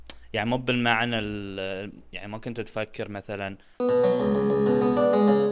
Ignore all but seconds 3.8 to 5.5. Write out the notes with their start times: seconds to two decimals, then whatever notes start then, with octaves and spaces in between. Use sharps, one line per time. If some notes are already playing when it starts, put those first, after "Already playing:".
Already playing: B3
3.89 B2
4.04 F#3
4.20 C#2
4.35 C#2
4.50 C#2
4.66 B2
4.81 B3
4.97 D4
5.13 G#3
5.28 C#3